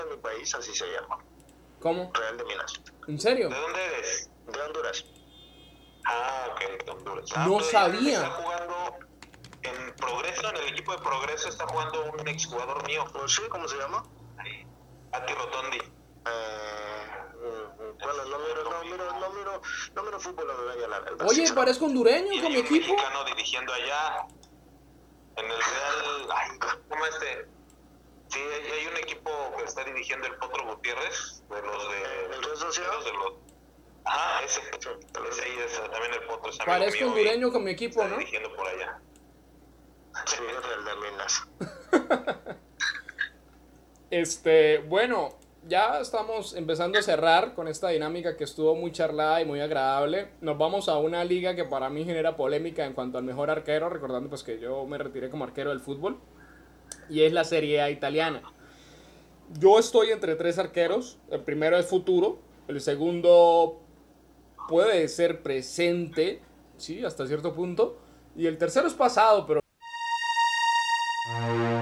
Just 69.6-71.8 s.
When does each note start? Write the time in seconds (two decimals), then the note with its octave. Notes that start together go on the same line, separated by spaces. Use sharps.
69.80 A#5
71.24 A#2